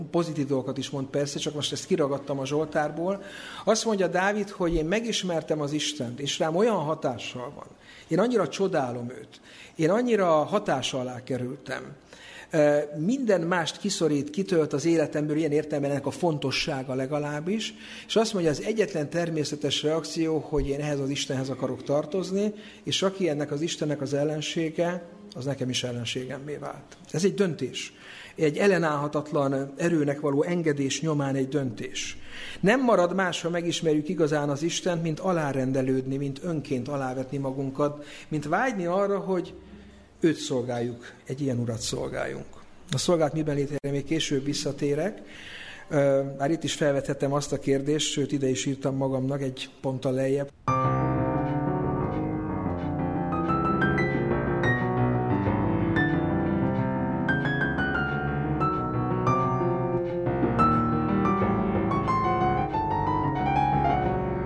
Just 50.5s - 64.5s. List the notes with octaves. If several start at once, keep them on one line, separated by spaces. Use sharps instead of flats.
C3 D6
C2
D#3
C3
D3
D3
F#3
F1
G#1
D#3
D#3
F#2
F2
D3
F2
F2
E3 D#6
C#2 E6
G3 E6
C#2 G6
F3 B6
A#2
A#1
A#1
B2 A#6
F#3
B1
B1
G2
A1
E3
E3
D3 A6
F2
G3
G3
C3
C3
E2
E2
C#3 G6
C#3 G#6
C#2 G6
C#2 F#6
D2 F6
D2
D2
D#3
F#3 E6
B1
B2
F#3
C3 D6
C3
F3
F3
F3
F3
C2
A#2
D#2 E6
D#2
D#3
G3
F#3 D6
A1
A2
A1
C#2 C#6
C#2 C6
F3 F#5
C#2 F#5
D#3 G5
G1 A5
G1 A#5
D#3 B5
C#3 A#5
C#2 F#5
G5
C#3 G#5
C#2
F5
A#1 F#5
F#3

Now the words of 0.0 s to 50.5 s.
pozitív dolgokat is mond persze, csak most ezt kiragadtam a Zsoltárból. Azt mondja Dávid, hogy én megismertem az Istent, és rám olyan hatással van. Én annyira csodálom őt. Én annyira hatása alá kerültem. Minden mást kiszorít, kitölt az életemből, ilyen értelemben ennek a fontossága legalábbis, és azt mondja, az egyetlen természetes reakció, hogy én ehhez az Istenhez akarok tartozni, és aki ennek az Istennek az ellensége, az nekem is ellenségemmé vált. Ez egy döntés. Egy ellenállhatatlan erőnek való engedés nyomán egy döntés. Nem marad más, ha megismerjük igazán az Istent, mint alárendelődni, mint önként alávetni magunkat, mint vágyni arra, hogy őt szolgáljuk, egy ilyen urat szolgáljunk. A szolgált miben létére még később visszatérek. Már itt is felvetettem azt a kérdést, sőt ide is írtam magamnak egy ponttal lejjebb,